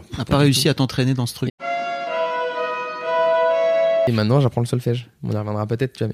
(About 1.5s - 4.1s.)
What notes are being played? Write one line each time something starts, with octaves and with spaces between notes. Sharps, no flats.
C#5 F5
B4 E5
D#5
B4 E5
C#5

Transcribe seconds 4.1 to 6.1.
Et maintenant, j'apprends le solfège. On y reviendra peut-être, tu vois.